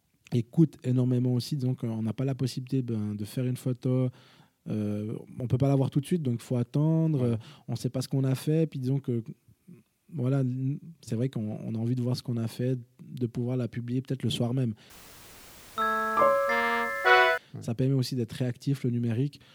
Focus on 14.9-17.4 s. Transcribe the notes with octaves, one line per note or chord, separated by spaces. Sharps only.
A3 E6 G#6
C#5 C6 D6
A#3 A6 C7
F#4 B4 E5 F#5